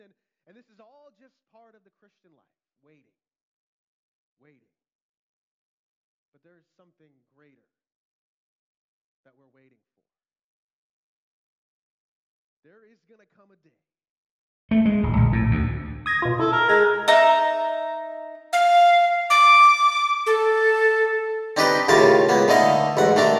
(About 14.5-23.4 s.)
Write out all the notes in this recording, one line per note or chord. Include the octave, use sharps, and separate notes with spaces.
A3
G#3
D1
A#1
A2
D2
D#6 G#6 A#6
B2 F4
E4 A4
A#4
G#3 A#5 G#6 A#6
D#4 E5 A#5
F5
D6
A4
C4 D4 D#4 G4 B4 D#5
D#2 A2 C#3 F4 A#4 A5
C#2 A#3 B3
D3 A3 D#4 D#5 F5
A1 G#2 F#5
D#3 A3 D4 A#5